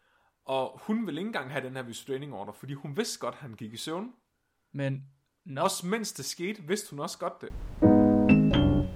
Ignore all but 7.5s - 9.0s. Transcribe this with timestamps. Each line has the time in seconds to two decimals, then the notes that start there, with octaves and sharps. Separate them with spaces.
7.82 G#2 B3 D#4
8.29 D#3 G#3 C4 E7
8.51 F1 C2 F#2 D4 G7